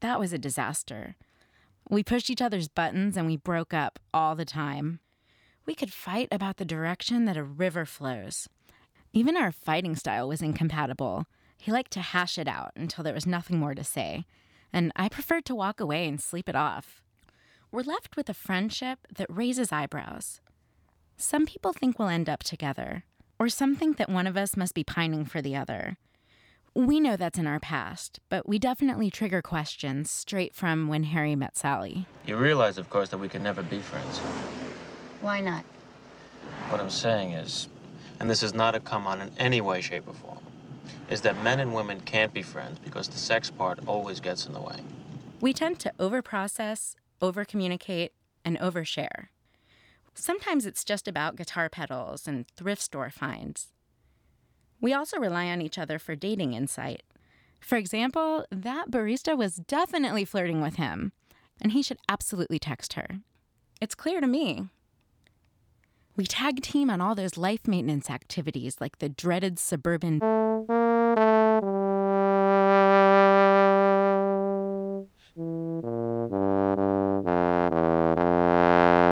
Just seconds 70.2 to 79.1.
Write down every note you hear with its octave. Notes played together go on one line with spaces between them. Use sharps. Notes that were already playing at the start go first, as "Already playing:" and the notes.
Already playing: A3
A#3
A3
G3
E3
A#2
G2
G2
F2
E2
F2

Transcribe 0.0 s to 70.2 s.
that was a disaster. We pushed each other's buttons and we broke up all the time. We could fight about the direction that a river flows. Even our fighting style was incompatible. He liked to hash it out until there was nothing more to say, and I preferred to walk away and sleep it off. We're left with a friendship that raises eyebrows. Some people think we'll end up together, or some think that one of us must be pining for the other. We know that's in our past, but we definitely trigger questions straight from when Harry met Sally. You realize, of course, that we can never be friends. Why not? What I'm saying is, and this is not a come on in any way, shape, or form, is that men and women can't be friends because the sex part always gets in the way. We tend to overprocess, overcommunicate, and overshare. Sometimes it's just about guitar pedals and thrift store finds. We also rely on each other for dating insight. For example, that barista was definitely flirting with him, and he should absolutely text her. It's clear to me. We tag team on all those life maintenance activities like the dreaded suburban